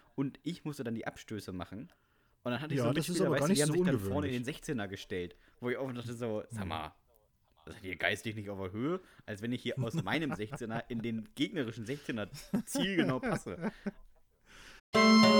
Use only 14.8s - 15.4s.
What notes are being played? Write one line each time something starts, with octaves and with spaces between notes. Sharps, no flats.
G3 A3 C6
F#3 G#3